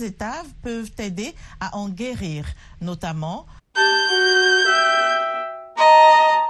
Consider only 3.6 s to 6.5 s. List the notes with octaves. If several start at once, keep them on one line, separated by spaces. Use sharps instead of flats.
G4 A5 G6
F#4
E5 G5
D#5 A5 A#5